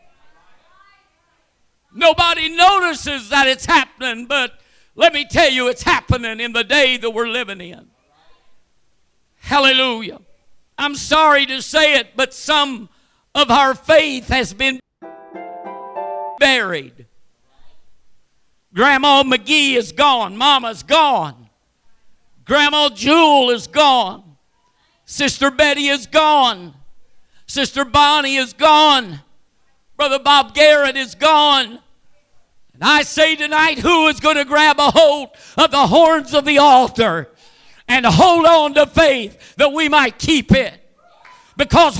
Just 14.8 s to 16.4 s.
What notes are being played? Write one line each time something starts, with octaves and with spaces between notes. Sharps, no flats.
E4 G4 B4
E4 A4 C5 F5
G4 C5 G5 B5
G4 D5 F5 A5